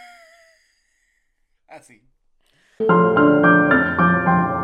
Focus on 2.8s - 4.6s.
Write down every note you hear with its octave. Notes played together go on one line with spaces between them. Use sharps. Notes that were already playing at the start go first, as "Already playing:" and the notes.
Already playing: A3
F3 C6 F6
D3 C6 F6
F3 D6 G6
F2 F6 A6
F3 D6 G6
F3 G5 C6